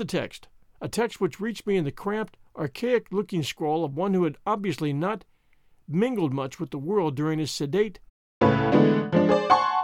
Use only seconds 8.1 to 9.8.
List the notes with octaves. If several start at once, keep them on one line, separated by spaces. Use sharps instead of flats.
C#2 A2 C#4 A4 B4
D3 E3 G#3 A3 B3 D4
F3 G#3 D4
G#4 C5 D5
F#5 G#5 A5 C6 C#6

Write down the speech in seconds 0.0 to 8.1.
the text, a text which reached me in the cramped, archaic looking scrawl of one who had obviously not mingled much with the world during his sedate,